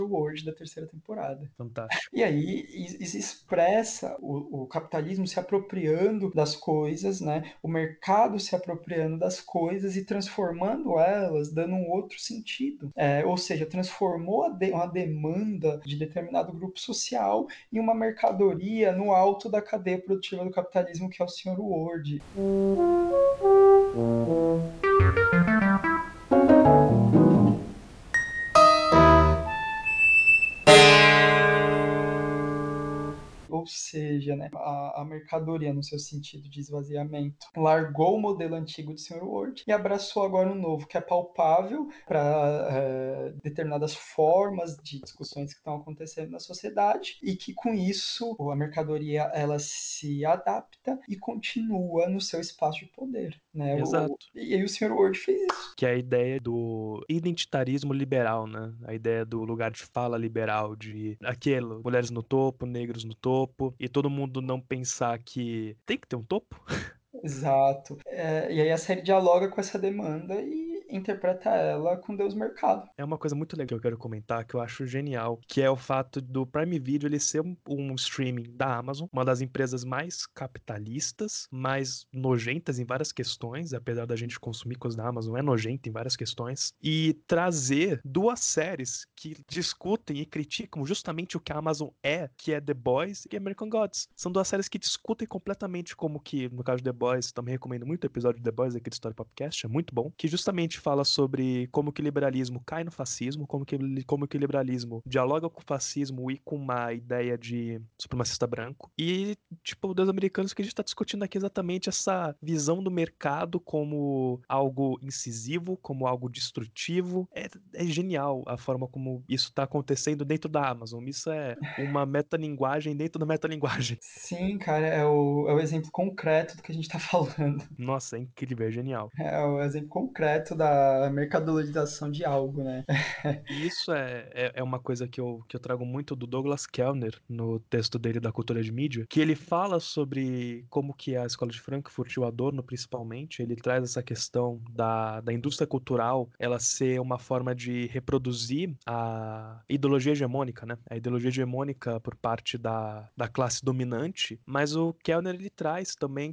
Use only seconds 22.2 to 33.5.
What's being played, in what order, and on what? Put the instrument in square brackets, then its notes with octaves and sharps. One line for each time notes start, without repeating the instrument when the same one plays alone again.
[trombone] G3
F4
C#5
G4
A#2
E3
[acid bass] G4
F#2
A#4
F3
A3
G3
E4
[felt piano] C4 C#4 F#4 C#5 F5
C4 D#4 C#5
D2 B3 A4 C#5 E5 G#5
A#2 G3
D#3 E3 F#3 G#3 B3
G2 A#2 G3 G#3
[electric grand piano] A#6
[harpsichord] D#4 [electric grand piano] E5 D#6
[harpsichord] D#2 [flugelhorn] E4
[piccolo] A5
E7
[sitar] D3 G#3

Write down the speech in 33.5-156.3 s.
Ou seja, né? A, a mercadoria, no seu sentido de esvaziamento, largou o modelo antigo de Sr. Ward e abraçou agora um novo, que é palpável para é, determinadas formas de discussões que estão acontecendo na sociedade e que com isso a mercadoria ela se adapta e continua no seu espaço de poder. Né? Exato. O, e aí o Sr. Ward fez isso. Que é a ideia do identitarismo liberal, né? A ideia do lugar de fala liberal, de aquilo, mulheres no topo, negros no topo, e todo mundo não pensar que tem que ter um topo. Exato. É, e aí a série dialoga com essa demanda e interpreta ela com Deus Mercado. É uma coisa muito legal que eu quero comentar, que eu acho genial, que é o fato do Prime Video ele ser um, um streaming da Amazon, uma das empresas mais capitalistas, mais nojentas em várias questões, apesar da gente consumir coisas da Amazon, é nojenta em várias questões, e trazer duas séries que discutem e criticam justamente o que a Amazon é, que é The Boys e American Gods. São duas séries que discutem completamente como que, no caso de The Boys, também recomendo muito o episódio de The Boys aqui do Story Podcast, é muito bom, que justamente fala sobre como que o liberalismo cai no fascismo, como que, como que o liberalismo dialoga com o fascismo e com uma ideia de supremacista branco. E, tipo, dos americanos que a gente está discutindo aqui exatamente essa visão do mercado como algo incisivo, como algo destrutivo. É, é genial a forma como isso está acontecendo dentro da Amazon. Isso é uma metalinguagem dentro da metalinguagem. Sim, cara, é o, é o exemplo concreto do que a gente está falando. Nossa, é incrível, é genial. É o exemplo concreto da a mercadologização de algo, né? Isso é, é, é, uma coisa que eu, que eu trago muito do Douglas Kellner no texto dele da cultura de mídia, que ele fala sobre como que a escola de Frankfurt, o Adorno principalmente, ele traz essa questão da, da indústria cultural, ela ser uma forma de reproduzir a ideologia hegemônica, né? A ideologia hegemônica por parte da, da classe dominante, mas o Kellner ele traz também